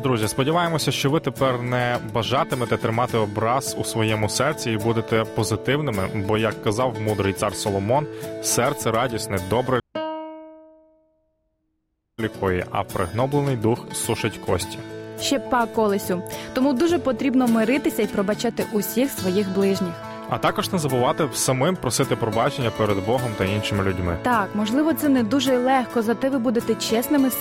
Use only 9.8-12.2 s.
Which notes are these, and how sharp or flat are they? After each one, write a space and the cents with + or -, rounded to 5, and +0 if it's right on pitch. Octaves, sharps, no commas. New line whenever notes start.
D#4 +25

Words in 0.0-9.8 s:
друзі, сподіваємося, що ви тепер не бажатимете тримати образ у своєму серці і будете позитивними, бо, як казав мудрий цар Соломон, серце радісне добре